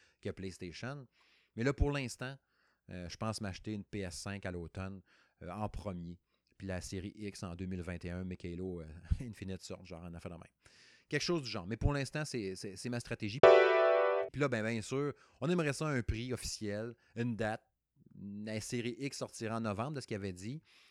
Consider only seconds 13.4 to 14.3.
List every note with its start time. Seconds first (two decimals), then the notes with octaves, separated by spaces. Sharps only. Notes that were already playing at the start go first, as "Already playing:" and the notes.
13.43 F#4 G4 A4 B4 D5 E5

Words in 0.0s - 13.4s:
que PlayStation. Mais là, pour l'instant, euh, je pense m'acheter une PS5 à l'automne euh, en premier. Puis la série X en 2021, mais Halo Infinite sort, genre en affaire de même. Quelque chose du genre. Mais pour l'instant, c'est ma stratégie.